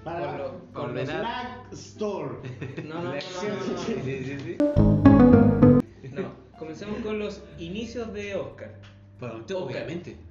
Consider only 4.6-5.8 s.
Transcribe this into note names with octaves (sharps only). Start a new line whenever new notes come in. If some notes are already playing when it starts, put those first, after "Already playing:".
Already playing: D4
G#1 G#2
G#1 G#2 C#4
B3
G#1 G#2 A#3
D3 B3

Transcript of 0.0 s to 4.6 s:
Para, con lo- con los-. Black Store. No, no, no, no, no, Sí, no. sí, Sí, sí,